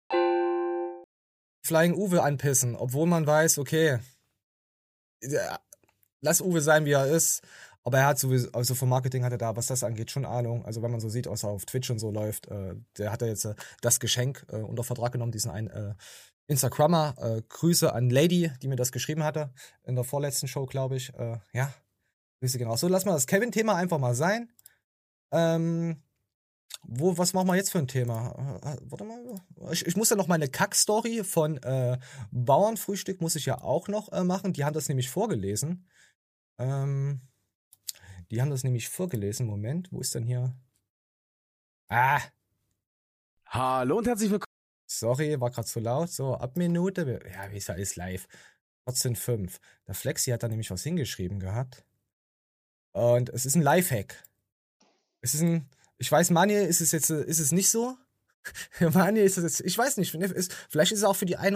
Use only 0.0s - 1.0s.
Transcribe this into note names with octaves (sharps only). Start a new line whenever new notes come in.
F4 C5 G5 A5